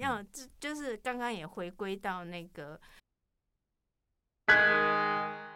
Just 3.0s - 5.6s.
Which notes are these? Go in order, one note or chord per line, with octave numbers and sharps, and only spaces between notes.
D#3 G#3 F#6 G#6 B6